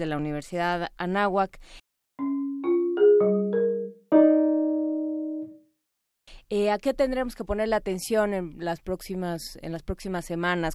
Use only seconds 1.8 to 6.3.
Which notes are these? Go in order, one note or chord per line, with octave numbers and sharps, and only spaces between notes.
C#4
F4
G#4
G3
A#4
D#4 D5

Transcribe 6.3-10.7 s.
Eh, ¿A qué tendremos que poner la atención en las próximas, en las próximas semanas?